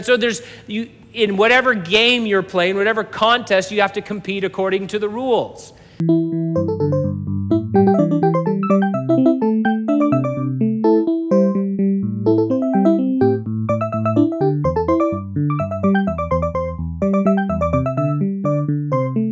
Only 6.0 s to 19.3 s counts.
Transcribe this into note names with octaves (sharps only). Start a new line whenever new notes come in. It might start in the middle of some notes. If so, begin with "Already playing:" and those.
Already playing: E3
E4
E3
G2 C5
A4
D3 A4
C5
G2
G2
A2 E4 E5
G3 G4 G5
G4 G5
E5
E3 D4 D5
D4 D5
E3 G4 G5
C5 C6
G3 A4 A5
E6
G3 D5 D6
G5 G6
C3 E5 E6
E4 E5
C4
E4 E5
A3 A4 A5
A3 G5 G6
D4 E5 E6
D5 D6
C3 E5 E6
D5 D6
C3
A3
E4 A4 A5
E4
G3 C5
G3
G3
A2
E4 A4
A4
C4 C5
E5
G3 G5
E4 E5
C4
A2 G4 G5
A2
A2 D5 D6
E5 E6
A2 E5 E6
E5 E6
D4 E4 D5
E5
D3 G4 G5
E2 C5 C6
A4 A5
E4 C5 C6
D5 D6
G2
D3
D6
G2 E5 E6
E5 E6
G3 D5 D6
G5 G6
E2 E5 E6
D5 D6
E2 C5 C6
D5 D6
E2 C5 C6
E2
G3 D5 D6
D5 D6
G3 E5 E6
G5 G6
E2 E5 E6
D5 D6
C3 D5 D6
E5 E6
D3 E5 E6
G3
D3 D5 D6
D3
C3 C5 C6
A3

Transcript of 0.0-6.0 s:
So there's you in whatever game you're playing, whatever contest, you have to compete according to the rules.